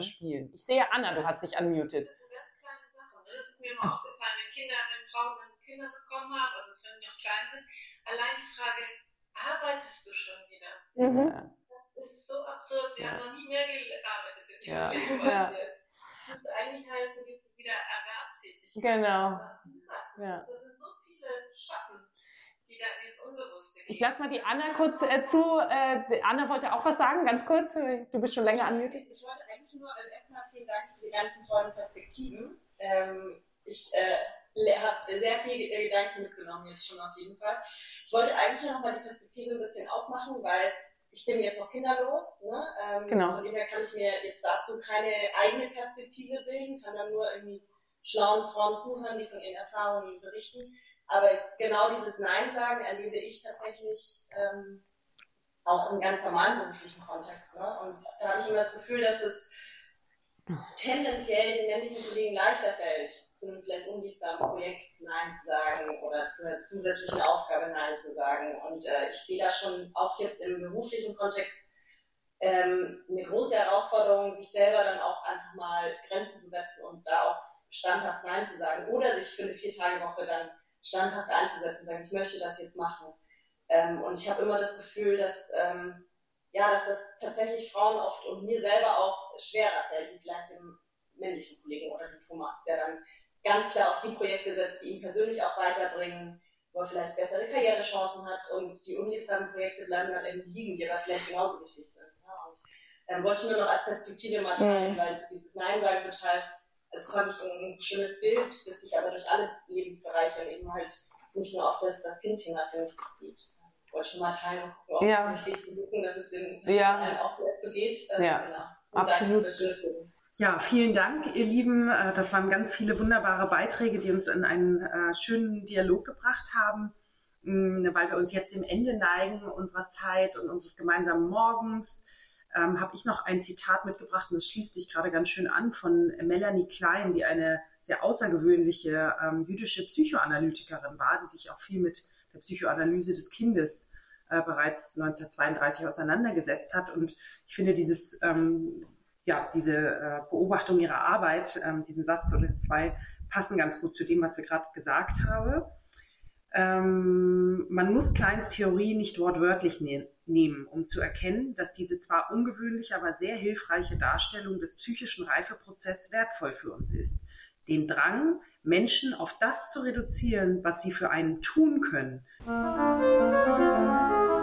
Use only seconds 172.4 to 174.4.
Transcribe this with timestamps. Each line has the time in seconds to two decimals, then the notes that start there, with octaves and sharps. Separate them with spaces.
172.47 A#3
172.63 E4
172.77 D4
172.99 C5
173.20 A#3
173.32 C#5
173.46 C4
173.58 F4
173.73 A3
173.87 C#4
174.09 G#4
174.28 E4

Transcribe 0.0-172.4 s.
spielen. Ich sehe Anna, du hast dich unmuted. Das sind ganz kleine Sachen. Ne? Das ist mir immer aufgefallen, wenn Kinder, wenn Frauen dann Kinder bekommen haben, also wenn die noch klein sind, allein die Frage, arbeitest du schon wieder? Mhm. Das ist so absurd. Sie ja. haben noch nie mehr gearbeitet in ihrem ja. Leben. Ja. Das müsste eigentlich heißen, du bist wieder erwerbstätig. Genau. Ja. Das sind so viele Schatten. Die da, dieses Unbewusste. Ich lasse mal die Anna kurz äh, zu. Äh, Anna wollte auch was sagen, ganz kurz. Du bist schon länger anmutet. Ich wollte eigentlich nur, also erstmal vielen Dank für die ganzen tollen Perspektiven. Ähm, ich äh, habe sehr viele Gedanken mitgenommen jetzt schon auf jeden Fall. Ich wollte eigentlich noch mal die Perspektive ein bisschen aufmachen, weil ich bin jetzt noch kinderlos, ne? Ähm, genau. Von dem her kann ich mir jetzt dazu keine eigene Perspektive bilden, kann dann nur irgendwie schlauen Frauen zuhören, die von ihren Erfahrungen berichten. Aber genau dieses Nein sagen erlebe ich tatsächlich ähm, auch im ganz normalen beruflichen Kontext. Ne? Und da habe ich immer das Gefühl, dass es tendenziell den männlichen Kollegen leichter fällt, zu einem vielleicht unliebsamen Projekt Nein zu sagen oder zu einer zusätzlichen Aufgabe Nein zu sagen. Und äh, ich sehe da schon auch jetzt im beruflichen Kontext ähm, eine große Herausforderung, sich selber dann auch einfach mal Grenzen zu setzen und da auch standhaft Nein zu sagen oder sich für eine Vier-Tage-Woche dann standhaft einzusetzen und sagen, ich möchte das jetzt machen. Ähm, und ich habe immer das Gefühl, dass ähm, ja, dass das tatsächlich Frauen oft und mir selber auch schwerer fällt, wie vielleicht dem männlichen Kollegen oder dem Thomas, der dann ganz klar auf die Projekte setzt, die ihn persönlich auch weiterbringen, wo er vielleicht bessere Karrierechancen hat und die unliebsamen Projekte bleiben dann irgendwie liegen, die aber vielleicht genauso wichtig sind. Ja, und ähm, wollte ich nur noch als Perspektive mal teilen, mhm. weil dieses Nein sagen total, also fand ich ein schönes Bild, das sich aber durch alle Lebensbereiche und eben halt nicht nur auf das, das Kindthema, finde ich, bezieht wollte schon mal teilen, auch ja. sich gucken, dass es dass ja. es auch so geht. Äh, ja, genau. absolut. Ja, vielen Dank, ihr Lieben. Äh, das waren ganz viele wunderbare Beiträge, die uns in einen äh, schönen Dialog gebracht haben, mm, weil wir uns jetzt dem Ende neigen unserer Zeit und unseres gemeinsamen Morgens. Ähm, habe ich noch ein Zitat mitgebracht und das schließt sich gerade ganz schön an von Melanie Klein, die eine sehr außergewöhnliche ähm, jüdische Psychoanalytikerin war, die sich auch viel mit der Psychoanalyse des Kindes äh, bereits 1932 auseinandergesetzt hat. Und ich finde dieses, ähm, ja, diese äh, Beobachtung ihrer Arbeit, ähm, diesen Satz oder zwei, passen ganz gut zu dem, was wir gerade gesagt haben. Ähm, man muss Kleins Theorie nicht wortwörtlich ne nehmen, um zu erkennen, dass diese zwar ungewöhnliche, aber sehr hilfreiche Darstellung des psychischen Reifeprozesses wertvoll für uns ist. Den Drang, Menschen auf das zu reduzieren, was sie für einen tun können,